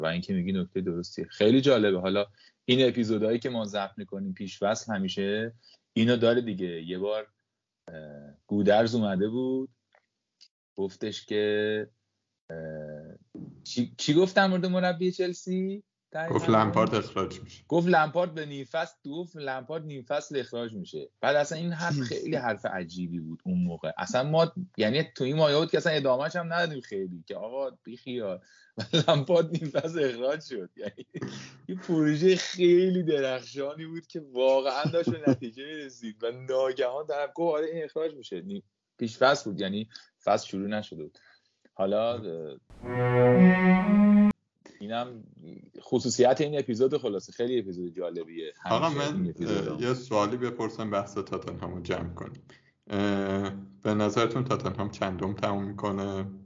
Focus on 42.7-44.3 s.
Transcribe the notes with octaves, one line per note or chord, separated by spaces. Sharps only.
B2
F#3
G#3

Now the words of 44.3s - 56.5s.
اینم خصوصیت این اپیزود خلاصه. خیلی اپیزود جالبیه. آقا من یه سوالی بپرسم بحث تاتنهامو جمع کنیم. به نظرتون تاتنهام چندم تموم می‌کنه؟